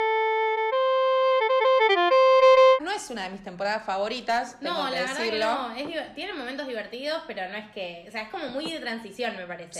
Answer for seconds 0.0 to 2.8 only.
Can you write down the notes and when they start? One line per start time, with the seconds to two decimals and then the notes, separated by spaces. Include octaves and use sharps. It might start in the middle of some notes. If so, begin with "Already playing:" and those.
Already playing: A4
0.57 A4
0.72 C5
1.41 A4
1.49 C5
1.61 A4
1.64 C5
1.80 A4
1.89 G4
1.96 F4
2.11 C5
2.42 C5
2.57 C5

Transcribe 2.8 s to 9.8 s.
No es una de mis temporadas favoritas, tengo No, que la verdad que decirlo. no. Es tiene momentos divertidos, pero no es que. O sea, es como muy de transición, me parece.